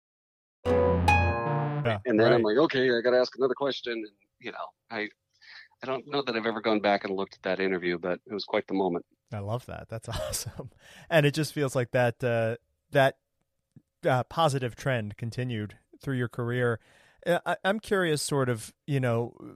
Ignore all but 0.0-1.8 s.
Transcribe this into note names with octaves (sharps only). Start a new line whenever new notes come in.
F2 C#3 G#3 B3 F#4 B4 C#5
A#2 G#5
D3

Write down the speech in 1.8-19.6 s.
Yeah, and then I'm like, okay, I got to ask another question. And, you know, I, I don't know that I've ever gone back and looked at that interview, but it was quite the moment. I love that. That's awesome. And it just feels like that uh, that uh, positive trend continued through your career. Uh, I, I'm curious, sort of, you know,